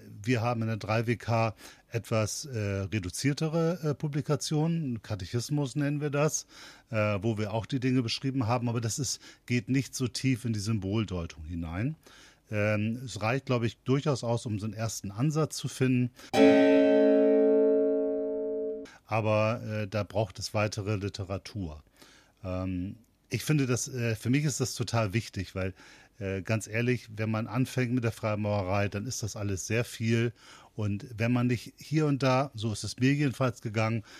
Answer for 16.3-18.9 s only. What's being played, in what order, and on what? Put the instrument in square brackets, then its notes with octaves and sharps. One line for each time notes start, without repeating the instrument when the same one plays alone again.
[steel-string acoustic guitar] A3 C#4 A4 D#5 G5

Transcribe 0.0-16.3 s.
wir haben in der 3WK etwas äh, reduziertere äh, Publikationen, Katechismus nennen wir das, äh, wo wir auch die Dinge beschrieben haben, aber das ist, geht nicht so tief in die Symboldeutung hinein. Ähm, es reicht, glaube ich, durchaus aus, um so einen ersten Ansatz zu finden,